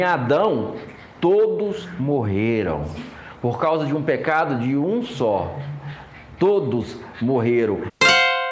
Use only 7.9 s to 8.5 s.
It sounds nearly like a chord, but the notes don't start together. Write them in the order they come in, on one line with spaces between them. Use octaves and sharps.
C5 F5 F#5